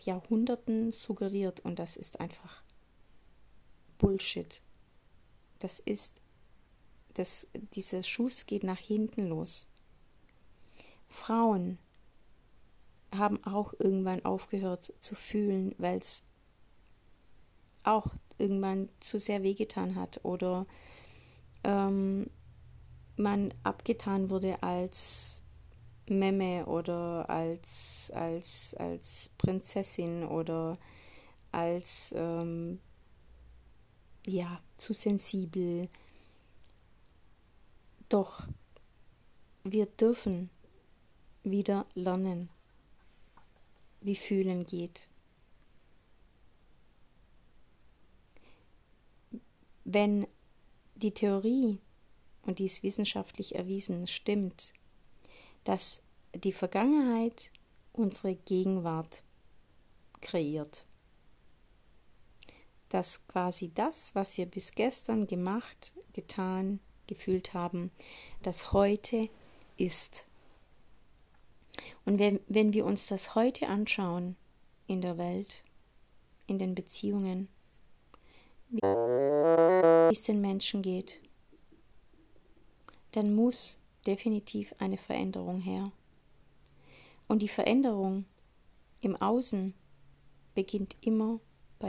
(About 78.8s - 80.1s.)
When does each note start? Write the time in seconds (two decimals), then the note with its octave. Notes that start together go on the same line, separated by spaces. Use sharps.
78.82 G2
78.94 A#2
79.07 B2
79.18 C#3
79.29 D3
79.43 E3
79.57 E3
79.69 F#3
79.82 E3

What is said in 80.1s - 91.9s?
es den Menschen geht, dann muss definitiv eine Veränderung her. Und die Veränderung im Außen beginnt immer bei